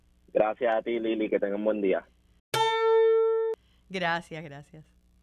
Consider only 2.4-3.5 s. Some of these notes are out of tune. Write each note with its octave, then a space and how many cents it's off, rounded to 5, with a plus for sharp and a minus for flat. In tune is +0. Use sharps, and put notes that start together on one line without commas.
A4 +35